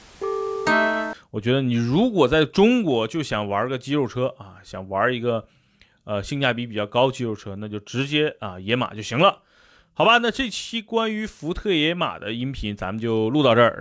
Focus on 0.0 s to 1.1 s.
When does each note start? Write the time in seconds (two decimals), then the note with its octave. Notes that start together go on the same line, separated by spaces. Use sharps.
0.21 G4 A4 D6
0.67 A3 D#4 E5